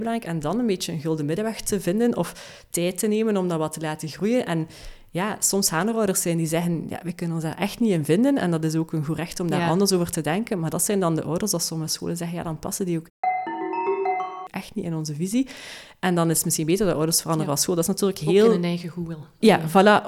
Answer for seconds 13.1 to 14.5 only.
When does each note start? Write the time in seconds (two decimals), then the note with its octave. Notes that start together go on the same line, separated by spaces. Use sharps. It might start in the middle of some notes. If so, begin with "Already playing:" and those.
13.23 F#5
13.47 E4
13.61 F#4
13.73 A#5
13.87 G4
14.05 F#5
14.20 C#6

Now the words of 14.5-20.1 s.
echt niet in onze visie. En dan is het misschien beter dat ouders veranderen van school. Dat is natuurlijk heel... Ook in eigen goed Ja, voilà.